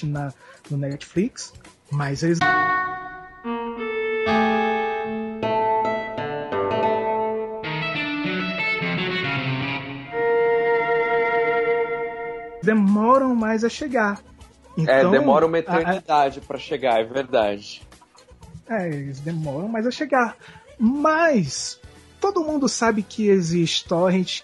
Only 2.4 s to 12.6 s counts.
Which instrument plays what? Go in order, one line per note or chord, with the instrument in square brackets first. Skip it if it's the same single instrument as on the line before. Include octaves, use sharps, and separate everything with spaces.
[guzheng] F#4
[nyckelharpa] A#3
A4
[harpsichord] A3 G4 G#4
[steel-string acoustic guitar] A3
E5
D3
G2
A3
A3
[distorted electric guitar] D#3
E5
D4
F#3
E5
A4
F2
F#3
F#4
C#3
C3
C#3
[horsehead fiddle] A#4 F5